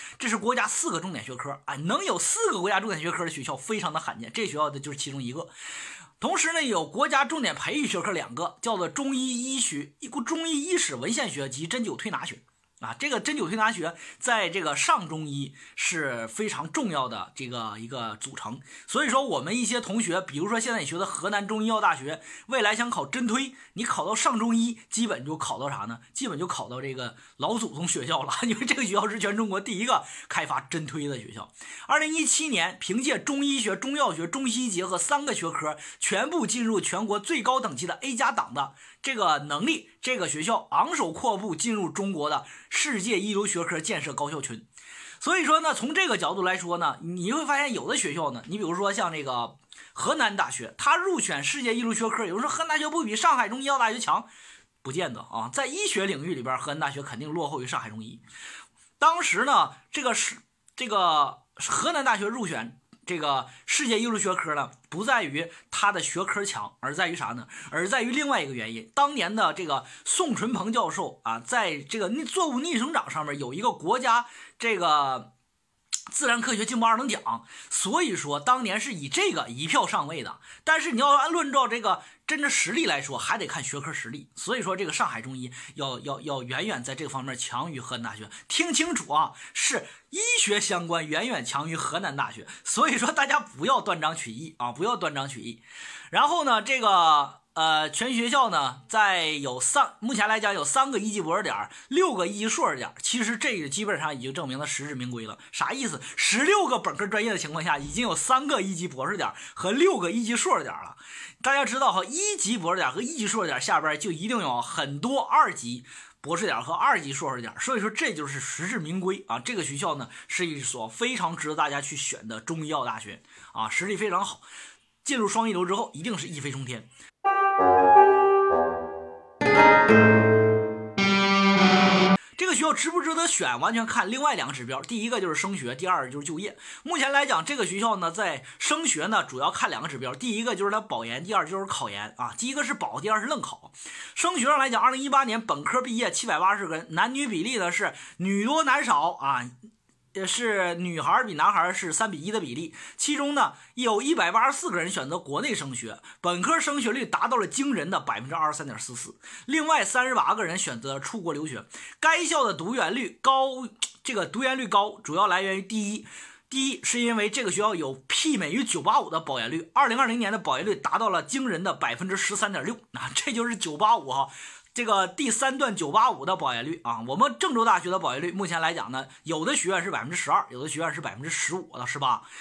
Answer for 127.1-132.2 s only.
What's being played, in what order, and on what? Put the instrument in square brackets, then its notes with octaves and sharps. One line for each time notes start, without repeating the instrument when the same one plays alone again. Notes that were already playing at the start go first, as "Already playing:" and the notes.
[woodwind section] G4
F#2
G#5
G4
E2
[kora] D4 G#4
C#4 D#4 G#4
A2 C5
[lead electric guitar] G3
F#3 G3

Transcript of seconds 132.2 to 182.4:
这个学校值不值得选，完全看另外两个指标。第一个就是升学，第二就是就业。目前来讲，这个学校呢，在升学呢，主要看两个指标。第一个就是它保研，第二就是考研啊。第一个是保，第二是愣考。升学上来讲，二零一八年本科毕业七百八十个人，男女比例呢是女多男少啊。也是女孩比男孩是三比一的比例，其中呢有一百八十四个人选择国内升学，本科升学率达到了惊人的百分之二十三点四四。另外三十八个人选择出国留学。该校的读研率高，这个读研率高主要来源于第一，第一是因为这个学校有媲美于九八五的保研率，二零二零年的保研率达到了惊人的百分之十三点六，啊，这就是九八五哈。这个第三段九八五的保研率啊，我们郑州大学的保研率目前来讲呢，有的学院是百分之十二，有的学院是百分之十五到十八，